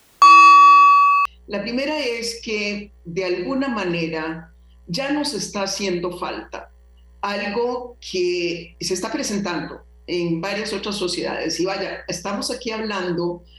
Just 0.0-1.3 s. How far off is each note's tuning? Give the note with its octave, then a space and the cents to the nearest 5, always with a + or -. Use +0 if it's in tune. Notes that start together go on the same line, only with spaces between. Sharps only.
C#6 +45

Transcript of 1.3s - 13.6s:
la primera es que de alguna manera ya nos está haciendo falta algo que se está presentando en varias otras sociedades. Y vaya, estamos aquí hablando